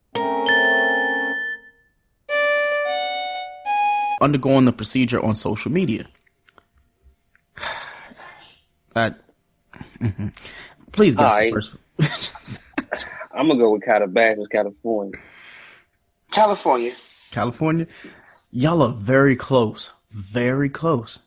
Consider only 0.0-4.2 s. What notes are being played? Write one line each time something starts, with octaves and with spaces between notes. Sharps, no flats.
A3 C4 C#4 A#4
A6 G7
D5
F#5
G#5